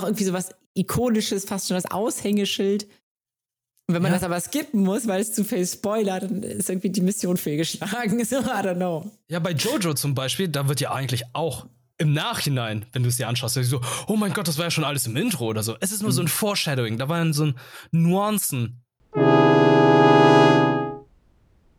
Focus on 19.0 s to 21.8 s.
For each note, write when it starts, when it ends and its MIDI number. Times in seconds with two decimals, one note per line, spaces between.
19.16 20.99 48
19.16 20.99 51
19.16 20.99 59
19.16 20.99 62
19.16 20.99 64
19.16 20.99 68